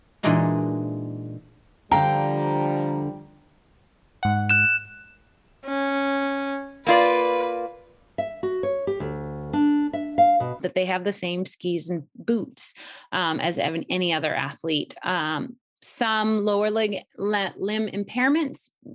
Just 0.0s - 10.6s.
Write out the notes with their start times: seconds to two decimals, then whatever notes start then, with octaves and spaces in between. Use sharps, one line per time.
0.23 A#2 E3 G#3 D4 D#4 F#4
1.92 D3 F3 G3 A4 F5 G5 A#5
4.23 G#2 F#5
4.50 F#6 E7
5.66 C#4
6.87 A#3 F4 B4 D5
8.18 E5
8.43 F#4
8.63 C#5
8.87 G4
9.00 D2
9.53 D4
9.93 E5
10.18 F5
10.40 B2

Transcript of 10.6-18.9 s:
that they have the same skis and boots um, as any other athlete. Some lower leg limb impairments,